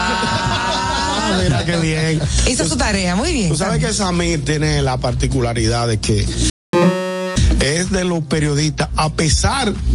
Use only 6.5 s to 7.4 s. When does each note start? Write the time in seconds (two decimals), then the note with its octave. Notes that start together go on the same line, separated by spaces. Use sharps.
6.73 F3
6.82 F#3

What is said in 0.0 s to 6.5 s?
Ah, mira qué bien. Hizo su tarea, muy bien. Tú sabes que Samir tiene la particularidad de que